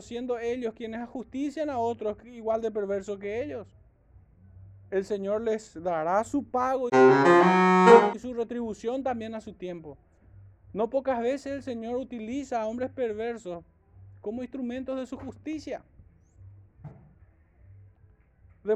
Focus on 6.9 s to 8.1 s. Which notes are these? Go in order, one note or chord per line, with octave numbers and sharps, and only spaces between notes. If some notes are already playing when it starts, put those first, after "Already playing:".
C3
C#3
F3
F#3
A#3
G#3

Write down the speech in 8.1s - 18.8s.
y su retribución también a su tiempo. No pocas veces el Señor utiliza a hombres perversos como instrumentos de su justicia. De